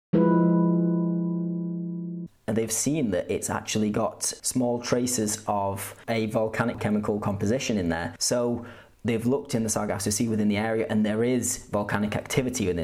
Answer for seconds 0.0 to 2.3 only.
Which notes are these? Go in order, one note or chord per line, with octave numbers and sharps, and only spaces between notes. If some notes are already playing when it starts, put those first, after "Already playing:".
F3 G#3 E4 B4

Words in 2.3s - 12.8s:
they've seen that it's actually got small traces of a volcanic chemical composition in there. So they've looked in the Sargasso Sea within the area and there is volcanic activity within